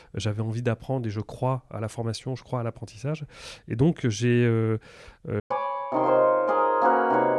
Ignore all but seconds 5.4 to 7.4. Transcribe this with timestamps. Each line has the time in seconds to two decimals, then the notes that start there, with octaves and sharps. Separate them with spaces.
5.50 C#5 G#5 B5 D6
5.92 C3 D#3 C6
6.04 F4 A#4 C5 C#5
6.47 G#4 A#4 C6 D6
6.82 A#3 C#4 F#4 B4
7.10 C3 D#4 B4 C#5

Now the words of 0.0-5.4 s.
j'avais envie d'apprendre et je crois à la formation, je crois à l'apprentissage et donc j'ai euh,